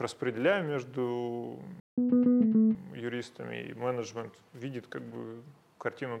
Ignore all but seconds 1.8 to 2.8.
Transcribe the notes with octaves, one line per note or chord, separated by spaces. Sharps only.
B3
B3
B3
A3
A3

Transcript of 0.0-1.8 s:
распределяем между